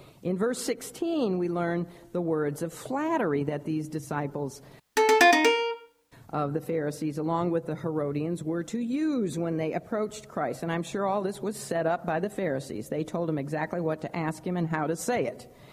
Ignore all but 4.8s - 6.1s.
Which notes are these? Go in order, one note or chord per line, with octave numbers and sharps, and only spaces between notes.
A4
A4
F4
D#4
A#4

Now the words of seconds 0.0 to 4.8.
In verse 16, we learn the words of flattery that these disciples